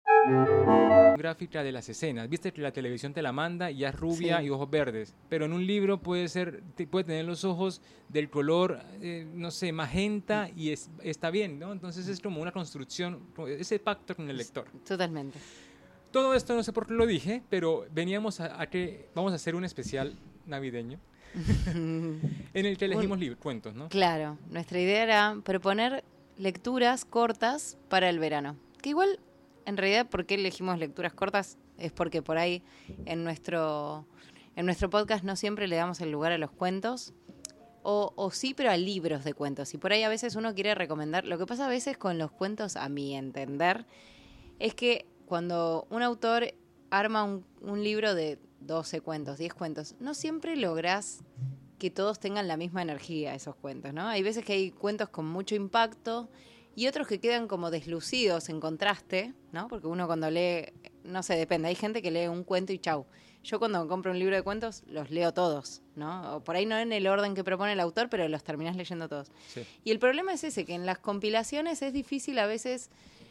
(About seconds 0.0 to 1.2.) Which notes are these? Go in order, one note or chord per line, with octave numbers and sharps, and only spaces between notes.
A4 G5 G#5
C3 C4
G2 C3 G4 A4
A3 C4 D4 E4 F#4 A#4
F#2 E5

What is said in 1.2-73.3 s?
gráfica de las escenas. Viste que la televisión te la manda y ya es rubia Sí. y ojos verdes, pero en un libro puede ser, puede tener los ojos del color, eh, no sé, magenta y es, está bien, ¿no? Entonces es como una construcción, ese pacto con el lector. Totalmente. Todo esto no sé por qué lo dije, pero veníamos a, a que vamos a hacer un especial navideño en el que elegimos libros, cuentos, ¿no? Claro, nuestra idea era proponer lecturas cortas para el verano. Que igual, en realidad, ¿por qué elegimos lecturas cortas? Es porque por ahí en nuestro, en nuestro podcast no siempre le damos el lugar a los cuentos. O, o sí, pero a libros de cuentos. Y por ahí a veces uno quiere recomendar. Lo que pasa a veces con los cuentos, a mi entender, es que cuando un autor arma un, un libro de 12 cuentos, 10 cuentos, no siempre logras que todos tengan la misma energía esos cuentos, ¿no? Hay veces que hay cuentos con mucho impacto y otros que quedan como deslucidos en contraste, ¿no? Porque uno cuando lee, no sé, depende, hay gente que lee un cuento y chau. yo cuando compro un libro de cuentos los leo todos, ¿no? O por ahí no en el orden que propone el autor, pero los terminas leyendo todos. Y el problema es ese, que en las compilaciones es difícil a veces